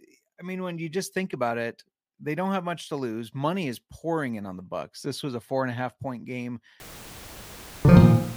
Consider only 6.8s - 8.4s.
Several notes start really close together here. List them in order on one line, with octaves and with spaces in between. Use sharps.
D3 F3 D#3 A#2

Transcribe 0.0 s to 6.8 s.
I mean, when you just think about it, they don't have much to lose. Money is pouring in on the Bucs. This was a four and a half point game.